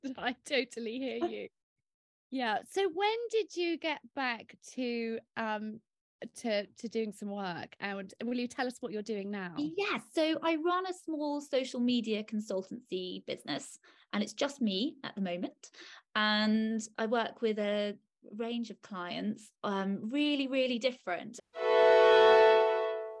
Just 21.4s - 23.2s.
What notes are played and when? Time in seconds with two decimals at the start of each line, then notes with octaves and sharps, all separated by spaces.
21.58 F#4 A4 B4 E5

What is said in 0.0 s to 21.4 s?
I totally hear you. Yeah. So when did you get back to um to to doing some work and will you tell us what you're doing now yes so i run a small social media consultancy business and it's just me at the moment and i work with a range of clients um, really really different.